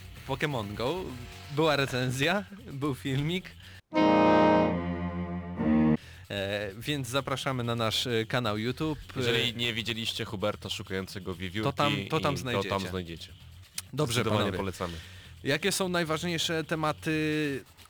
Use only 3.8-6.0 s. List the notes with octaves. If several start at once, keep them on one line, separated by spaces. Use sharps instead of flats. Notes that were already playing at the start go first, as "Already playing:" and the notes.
F2 A#2 F3 G#3 C4 D#4
D#2 D#3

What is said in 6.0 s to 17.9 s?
e, więc zapraszamy na nasz e, kanał YouTube. Jeżeli nie widzieliście Huberta szukającego wiewiórki, To tam- to tam znajdziecie. To tam znajdziecie. Dobrze, panowie. polecamy. Jakie są najważniejsze tematy